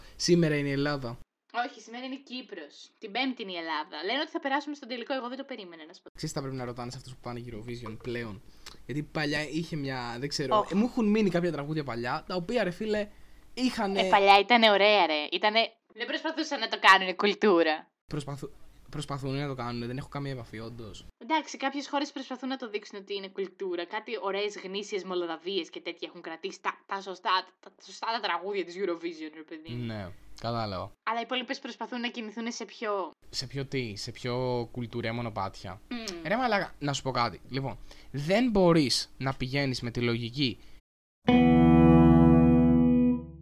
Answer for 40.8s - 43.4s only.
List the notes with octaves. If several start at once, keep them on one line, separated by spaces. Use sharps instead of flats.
D2 E3 B3